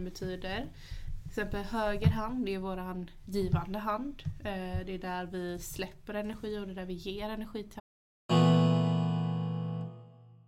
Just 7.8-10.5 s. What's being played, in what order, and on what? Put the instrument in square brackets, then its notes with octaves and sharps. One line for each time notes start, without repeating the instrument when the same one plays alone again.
[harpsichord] A#2 E3 A3 B3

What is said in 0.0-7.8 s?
de betyder. Till exempel höger hand, det är våran givande hand. Eh, Det är där vi släpper energi och det är där vi ger energi till